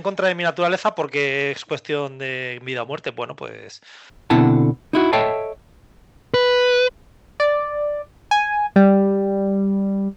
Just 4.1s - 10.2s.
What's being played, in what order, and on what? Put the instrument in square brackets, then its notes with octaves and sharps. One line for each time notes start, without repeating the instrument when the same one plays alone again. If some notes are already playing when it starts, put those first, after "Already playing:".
[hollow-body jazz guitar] B2 D3 C4 E4 F#5 A5
D#4 E4 F#4
A4 C#5 D#5 E5 G5 A5
[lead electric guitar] B4
[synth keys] D5
G#5
G3